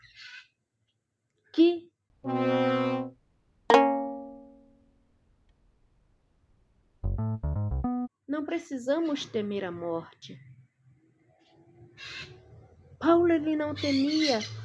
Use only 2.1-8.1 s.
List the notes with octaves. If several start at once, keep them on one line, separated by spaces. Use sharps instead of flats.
B2 C4
A#3 C#4
F#1
A2
D2
G#2
C2
B3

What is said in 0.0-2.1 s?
que